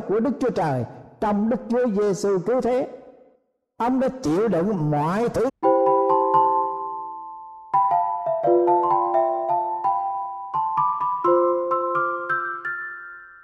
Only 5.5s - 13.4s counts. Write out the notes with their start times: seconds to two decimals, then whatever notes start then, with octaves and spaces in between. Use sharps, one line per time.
5.63 E4 G4 C5 G5 B5
5.86 G5 B5
6.09 A5 C6
6.34 A5 C6
7.74 G5 B5
7.91 F5 A5
8.26 E5
8.43 F4 B4 D5 F5
8.67 F5 A5
8.83 C6
8.91 G5 B5
9.14 E5 G5
9.49 F5 A5
9.84 G5 B5
10.54 A5 C6
10.77 B5 D6
11.01 B5 D6
11.24 F4 C5 C6 E6
11.71 C6 E6
11.95 D6 F6
12.30 E6 G6
12.65 F6 A6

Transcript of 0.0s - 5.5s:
của Đức Chúa Trời trong Đức Chúa Giêsu cứu thế. Ông đã chịu đựng mọi thử